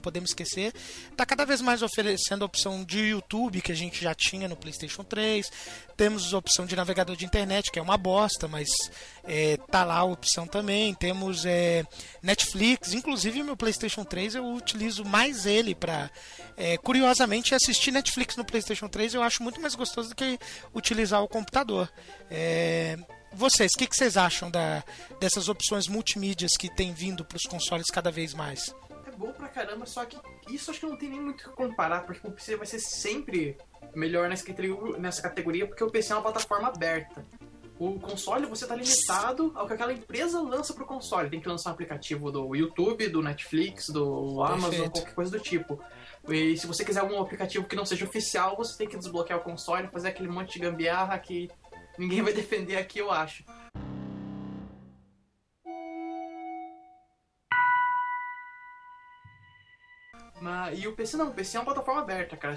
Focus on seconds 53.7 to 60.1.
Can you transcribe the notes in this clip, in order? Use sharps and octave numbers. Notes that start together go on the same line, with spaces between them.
C2 G2
E4 F#5
B5 F#6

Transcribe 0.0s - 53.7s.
podemos esquecer, tá cada vez mais oferecendo a opção de YouTube, que a gente já tinha no PlayStation 3. Temos a opção de navegador de internet, que é uma bosta, mas é, tá lá a opção também. Temos é, Netflix, inclusive meu PlayStation 3 eu utilizo mais ele para, é, curiosamente, assistir Netflix no PlayStation 3 eu acho muito mais gostoso do que utilizar o computador. É, vocês, o que, que, vocês acham da, dessas opções multimídias que têm vindo para os consoles cada vez mais? É bom pra caramba, só que isso acho que não tem nem muito o que comparar, porque o PC vai ser sempre melhor nessa categoria, porque o PC é uma plataforma aberta. O console você tá limitado ao que aquela empresa lança pro console. Tem que lançar um aplicativo do YouTube, do Netflix, do Amazon, Perfeito. qualquer coisa do tipo. E se você quiser algum aplicativo que não seja oficial, você tem que desbloquear o console, fazer aquele monte de gambiarra que ninguém vai defender aqui, eu acho.